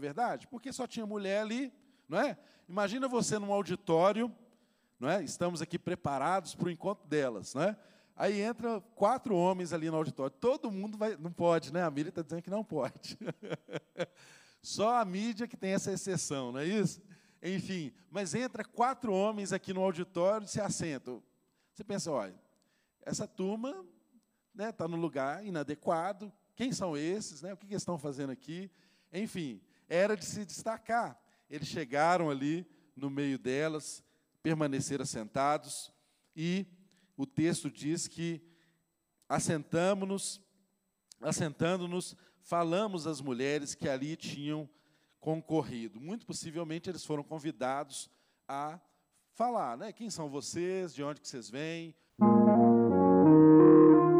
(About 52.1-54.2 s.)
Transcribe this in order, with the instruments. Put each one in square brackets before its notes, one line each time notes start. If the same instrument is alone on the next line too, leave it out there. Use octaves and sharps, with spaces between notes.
[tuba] A#2 [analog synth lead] G#3
[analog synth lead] G#3
[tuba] A#2 [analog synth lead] A#3
[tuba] F#2 [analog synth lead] C#4
[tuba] D#3 [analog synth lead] D#4
[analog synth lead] F4
D#4
F4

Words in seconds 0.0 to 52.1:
verdade? Porque só tinha mulher ali, não é? Imagina você num auditório, não é? Estamos aqui preparados para o encontro delas, não é? Aí entra quatro homens ali no auditório. Todo mundo vai, não pode, né? A mídia está dizendo que não pode. Só a mídia que tem essa exceção, não é isso? Enfim, mas entra quatro homens aqui no auditório e se assentam. Você pensa, olha, essa turma está né, tá no lugar inadequado, quem são esses? Né? O que, que estão fazendo aqui? Enfim, era de se destacar. Eles chegaram ali no meio delas, permaneceram sentados, e o texto diz que assentamos-nos, assentando-nos, falamos às mulheres que ali tinham concorrido. Muito possivelmente eles foram convidados a falar, né? Quem são vocês? De onde que vocês vêm?